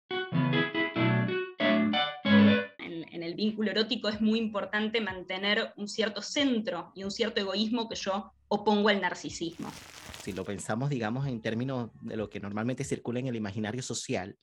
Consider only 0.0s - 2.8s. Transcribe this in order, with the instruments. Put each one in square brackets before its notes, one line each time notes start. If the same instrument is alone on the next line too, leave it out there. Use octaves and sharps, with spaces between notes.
[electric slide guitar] F#4
C#3 E3 B3
E4 G#4
E4 G#4
B2 F#3 A3 D4 E4
F#4
A2 F#3 A3 D4 C#5 E5
D5 F#5
G#2 G#3 C#4 C#5
B4
A4 C#5
B4 D5